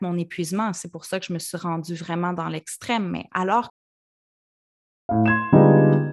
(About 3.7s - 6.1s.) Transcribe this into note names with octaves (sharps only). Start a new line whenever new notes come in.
A2 F5
C6 G#6 E7
D3 G3 G#3 B3 D#4 F4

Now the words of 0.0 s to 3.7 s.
mon épuisement, c'est pour ça que je me suis rendue vraiment dans l'extrême, mais alors